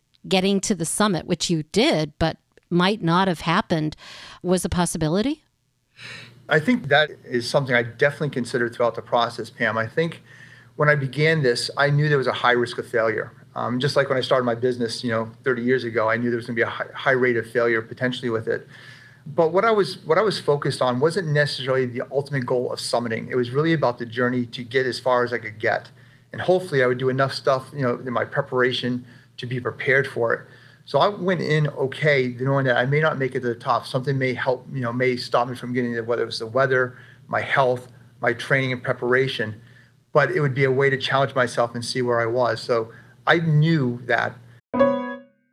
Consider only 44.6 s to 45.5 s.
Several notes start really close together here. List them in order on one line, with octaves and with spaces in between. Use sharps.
B3 C5 C#5